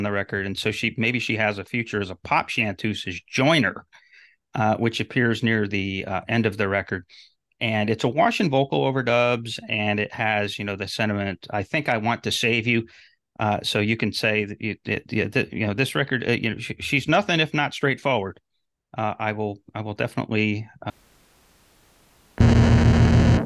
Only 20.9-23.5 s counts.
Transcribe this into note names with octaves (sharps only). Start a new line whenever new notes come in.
E1 A1 A#2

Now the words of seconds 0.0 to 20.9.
the record and so she maybe she has a future as a pop chanteuse is joiner uh, which appears near the uh, end of the record. And it's a wash and vocal overdubs, and it has, you know, the sentiment, I think I want to save you. Uh, so you can say that, you, that, you know, this record, uh, you know, she, she's nothing if not straightforward. Uh, I will, I will definitely